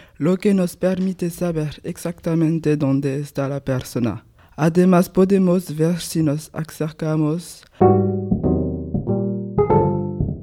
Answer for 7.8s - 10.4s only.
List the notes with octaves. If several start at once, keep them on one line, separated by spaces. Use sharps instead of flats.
G#2 E3 G3 F#4
E2 C3 D#3 F#3
A#2 G3
G#4
G2 D3 F3 A4